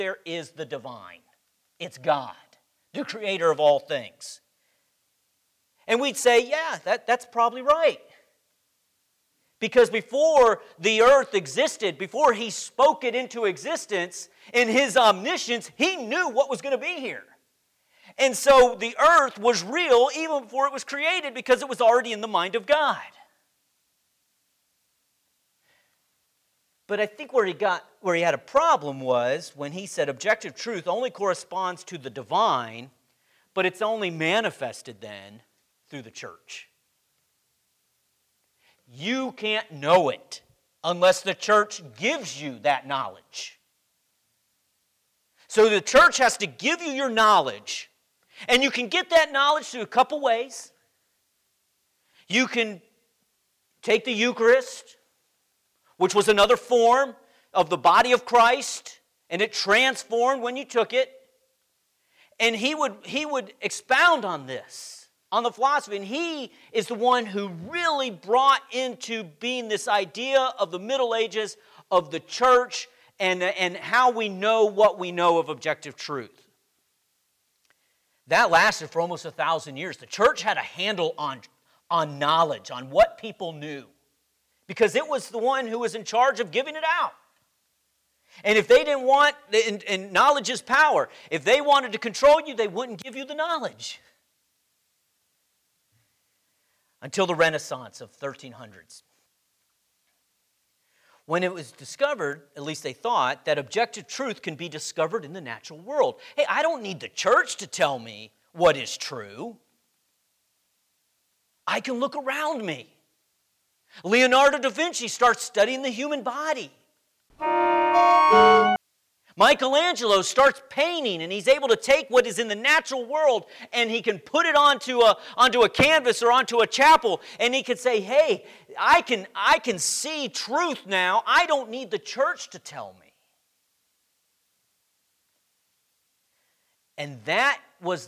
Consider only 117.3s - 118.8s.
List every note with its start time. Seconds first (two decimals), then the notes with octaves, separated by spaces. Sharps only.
117.42 D#4 F4 D5
117.93 F5 C#6
118.30 G#3 A4 F#5